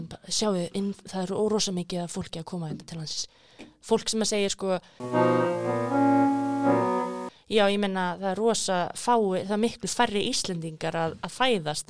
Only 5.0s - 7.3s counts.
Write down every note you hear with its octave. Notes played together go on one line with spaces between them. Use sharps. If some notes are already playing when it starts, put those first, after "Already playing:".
Already playing: B2
F3 D#4
A#2
B3
A#2 C#4
A#2
F#3 B3
F#3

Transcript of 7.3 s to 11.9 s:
já ég menna það er rosa fái, það er miklu færri Íslendingar að, að fæðast